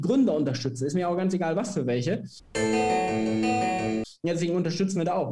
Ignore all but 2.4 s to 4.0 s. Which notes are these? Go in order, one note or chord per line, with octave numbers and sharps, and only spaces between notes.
A2 A4 C5
B3
F#3
A2
A2
B3
F#3
A2